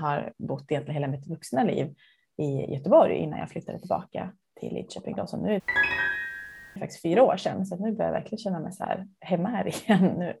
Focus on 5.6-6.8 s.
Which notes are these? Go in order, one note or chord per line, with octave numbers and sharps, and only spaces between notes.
B6
G#6
D#7
A#6
G6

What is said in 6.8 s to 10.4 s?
faktiskt fyra år sedan, så nu börjar jag verkligen känna mig så här hemma här igen. Nu